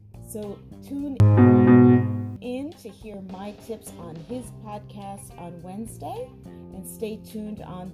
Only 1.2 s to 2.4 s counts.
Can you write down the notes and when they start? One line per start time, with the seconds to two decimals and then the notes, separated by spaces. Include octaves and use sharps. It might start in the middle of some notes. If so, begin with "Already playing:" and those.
Already playing: G#2
1.37 B2
1.67 B2